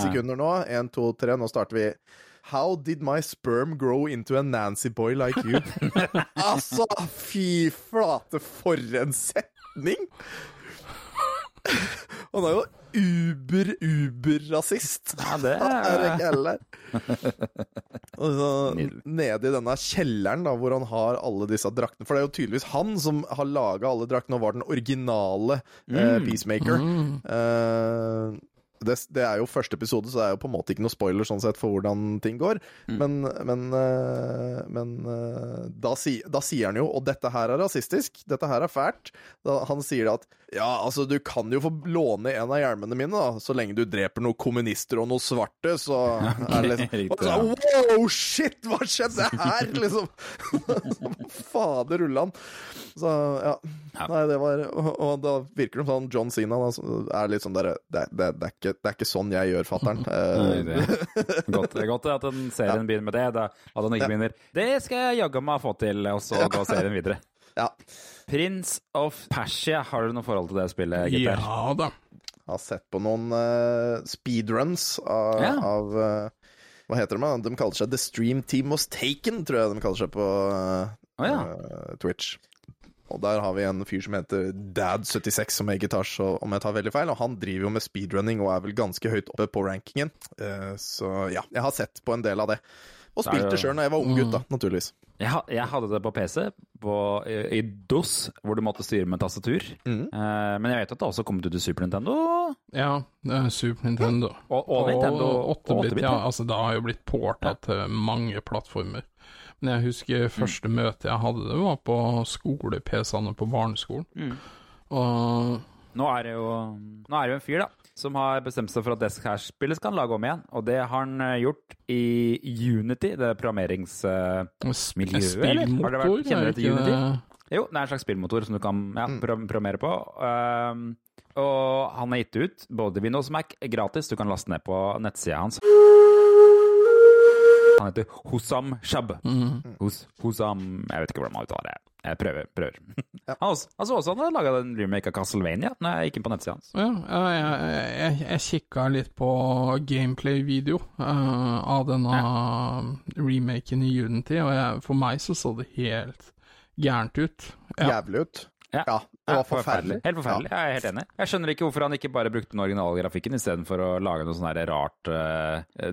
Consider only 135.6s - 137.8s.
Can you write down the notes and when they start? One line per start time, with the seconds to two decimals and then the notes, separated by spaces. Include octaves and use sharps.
135.64 G#4
136.85 A#4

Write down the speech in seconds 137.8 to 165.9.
Han heter Hosam Shab. Hos, Hosam Jeg vet ikke hvordan man uttaler det. Jeg prøver. prøver. Han, også, han så også han hadde laga en remake av Castlevania når jeg gikk inn på nettsida hans. Ja, ja, jeg, jeg, jeg kikka litt på gameplay-video uh, av denne remaken i Unity, og jeg, for meg så så det helt gærent ut. Ja. Jævlig ut. Ja. Ja, det var forferdelig. Helt forferdelig. Jeg er helt enig. Jeg skjønner ikke hvorfor han ikke bare brukte den originale grafikken istedenfor å lage noe sånn her rart eh,